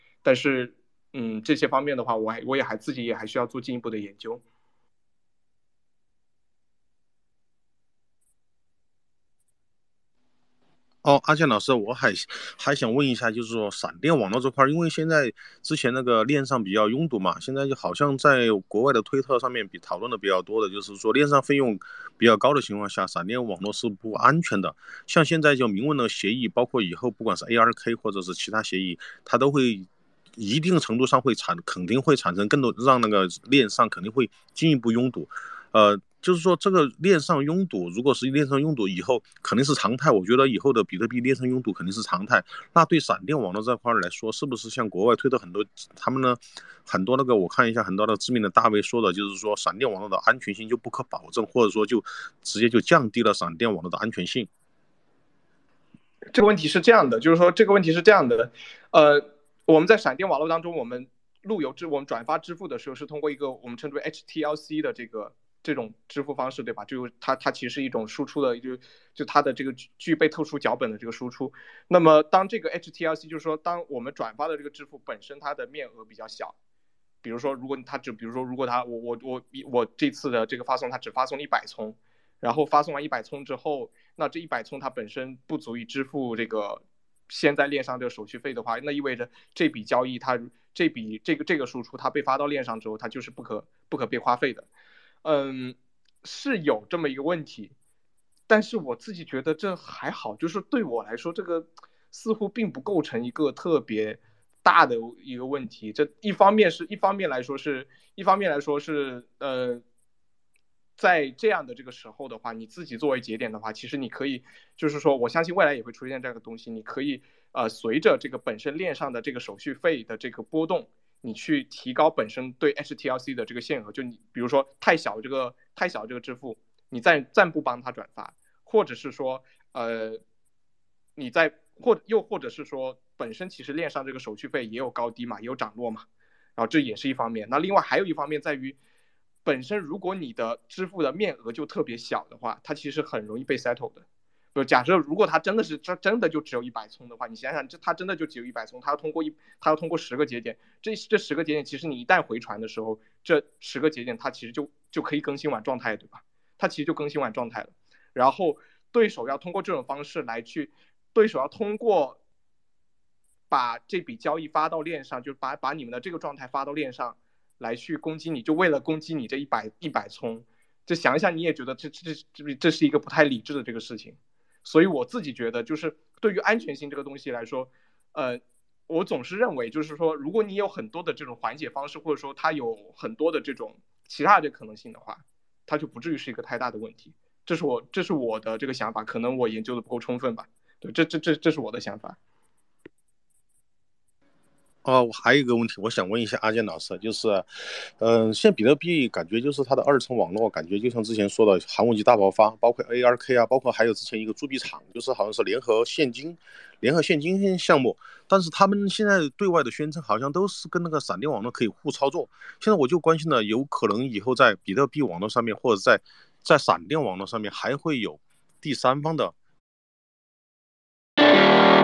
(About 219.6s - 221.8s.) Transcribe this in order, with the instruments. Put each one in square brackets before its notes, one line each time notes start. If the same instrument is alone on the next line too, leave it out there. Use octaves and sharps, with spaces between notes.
[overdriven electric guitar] C3 D4
D#2 G3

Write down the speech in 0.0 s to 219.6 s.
但是，嗯，这些方面的话，我还我也还自己也还需要做进一步的研究。哦，阿健老师，我还还想问一下，就是说闪电网络这块，因为现在之前那个链上比较拥堵嘛，现在就好像在国外的推特上面比讨论的比较多的，就是说链上费用比较高的情况下，闪电网络是不安全的。像现在就明文的协议，包括以后不管是 ARK 或者是其他协议，它都会 一定程度上会产，肯定会产生更多，让那个链上肯定会进一步拥堵，呃。就是说，这个链上拥堵，如果是链上拥堵以后肯定是常态。我觉得以后的比特币链上拥堵肯定是常态。那对闪电网络这块来说，是不是像国外推的很多，他们呢，很多那个我看一下，很多的知名的大 V 说的，就是说闪电网络的安全性就不可保证，或者说就 直接就降低了闪电网络的安全性。这个问题是这样的，就是说这个问题是这样的，呃，我们在闪电网络当中，我们 路由支我们转发支付的时候是通过一个我们称之为 HTLC 的这个。这种支付方式，对吧？就它它其实是一种输出的，就就它的这个具备特殊脚本的这个输出。那么当这个 HTLC，就是说当我们转发的这个支付本身它的面额比较小，比如说如果它只比如说如果它我我我我这次的这个发送它只发送一百葱，然后发送完一百葱之后，那这一百葱它本身不足以支付这个现在链上这个手续费的话，那意味着这笔交易它这笔这个这个输出它被发到链上之后，它就是不可不可被花费的。嗯，是有这么一个问题，但是我自己觉得这还好，就是对我来说，这个似乎并不构成一个特别大的一个问题。这一方面是一方面来说是一方面来说是呃，在这样的这个时候的话，你自己作为节点的话，其实你可以就是说，我相信未来也会出现这样的东西，你可以呃随着这个本身链上的这个手续费的这个波动。你去提高本身对 HTLC 的这个限额，就你比如说太小这个太小这个支付，你暂暂不帮他转发，或者是说呃，你在或又或者是说本身其实链上这个手续费也有高低嘛，也有涨落嘛，然后这也是一方面。那另外还有一方面在于，本身如果你的支付的面额就特别小的话，它其实很容易被 settle 的。就，假设如果他真的是真真的就只有一百葱的话，你想想，这他真的就只有一百葱，他要通过一他要通过十个节点，这这十个节点其实你一旦回传的时候，这十个节点它其实就就可以更新完状态，对吧？它其实就更新完状态了。然后对手要通过这种方式来去，对手要通过把这笔交易发到链上，就把把你们的这个状态发到链上来去攻击你，就为了攻击你这一百一百冲，就想一想你也觉得这这这这是一个不太理智的这个事情，所以我自己觉得就是对于安全性这个东西来说，呃，我总是认为就是说，如果你有很多的这种缓解方式，或者说它有很多的这种其他的可能性的话，它就不至于是一个太大的问题。这是我这是我的这个想法，可能我研究的不够充分吧。对，这这这这是我的想法。哦，我还有一个问题，我想问一下阿健老师，就是，嗯，现在比特币感觉就是它的二层网络，感觉就像之前说的寒武纪大爆发，包括 ARK 啊，包括还有之前一个铸币厂，就是好像是联合现金，联合现金项目，但是他们现在对外的宣称好像都是跟那个闪电网络可以互操作。现在我就关心了，有可能以后在比特币网络上面，或者在在闪电网络上面还会有第三方的。